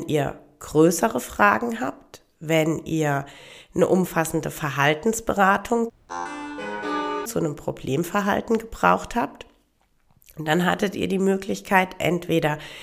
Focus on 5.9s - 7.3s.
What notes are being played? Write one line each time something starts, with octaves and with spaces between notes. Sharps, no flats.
F2
D4
G#2 G#3 B4
F#3 G#3 D4 G#4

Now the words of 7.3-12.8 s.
zu einem Problemverhalten gebraucht habt, und dann hattet ihr die Möglichkeit, entweder